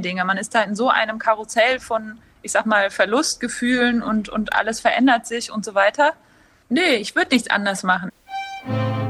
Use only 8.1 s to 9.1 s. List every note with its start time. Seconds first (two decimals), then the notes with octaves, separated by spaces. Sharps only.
8.30 G5
8.66 A2 C#3 C4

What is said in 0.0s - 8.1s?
Dinge. Man ist da in so einem Karussell von, ich sag mal, Verlustgefühlen und, und alles verändert sich und so weiter. Nee, ich würde nichts anders machen.